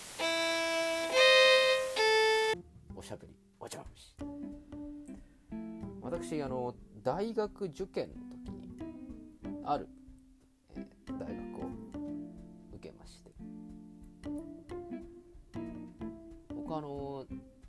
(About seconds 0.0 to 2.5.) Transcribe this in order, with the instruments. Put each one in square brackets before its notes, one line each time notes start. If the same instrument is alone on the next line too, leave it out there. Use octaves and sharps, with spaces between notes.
[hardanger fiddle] E4
C5 D#5
A4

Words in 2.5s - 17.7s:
おしゃべりお茶し。私あの大学受験の時にある、えー大学を受けまして。僕あの